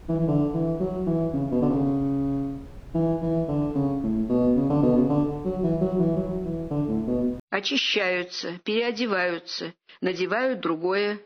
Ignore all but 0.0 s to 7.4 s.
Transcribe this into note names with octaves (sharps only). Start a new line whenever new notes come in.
E3
E3
D3
E3
F#3
E3
C#3
B2
D3
C#3
E3
E3
D3
C#3
A2
B2
C#3
D3
B2
C#3
D3
F#3
E3
F#3
E3
F#3
E3
D3
A2
B2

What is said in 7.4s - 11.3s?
очищаются, переодеваются, надевают другое